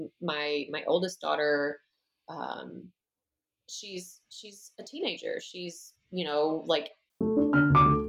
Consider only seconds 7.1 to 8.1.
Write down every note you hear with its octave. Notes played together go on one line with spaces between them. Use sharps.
A3
D4
D3 F6
D2
D6
A3